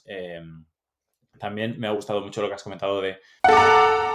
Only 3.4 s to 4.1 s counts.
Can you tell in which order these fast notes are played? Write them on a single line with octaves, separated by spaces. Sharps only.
F#5 A4 D6 A#5